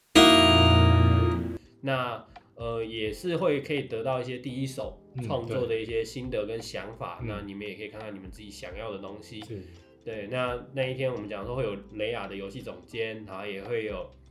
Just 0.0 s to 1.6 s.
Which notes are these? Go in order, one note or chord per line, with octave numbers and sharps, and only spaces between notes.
F2 A#2 A#3 D#4 E4 F#4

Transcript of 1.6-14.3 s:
那呃也是会可以得到一些第一手创作的一些心得跟想法。那你们也可以看看你们自己想要的东西。对，那那一天我们讲说会有雷亚的游戏总监，然后也会有